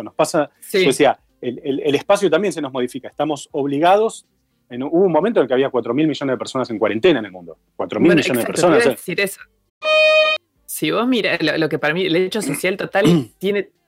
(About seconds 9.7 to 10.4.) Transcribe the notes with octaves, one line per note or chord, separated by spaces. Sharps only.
D#5